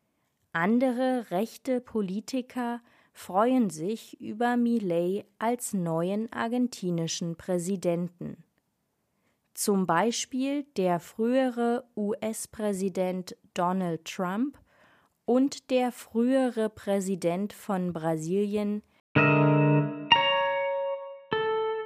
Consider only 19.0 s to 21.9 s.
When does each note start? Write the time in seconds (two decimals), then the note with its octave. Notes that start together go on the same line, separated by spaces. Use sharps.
19.16 D3 G#3 A#4 D#5 E5
20.12 C#5 A#5
21.33 A4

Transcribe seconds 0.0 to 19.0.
Andere rechte Politiker freuen sich über Milei als neuen argentinischen Präsidenten. Zum Beispiel der frühere US-Präsident Donald Trump und der frühere Präsident von Brasilien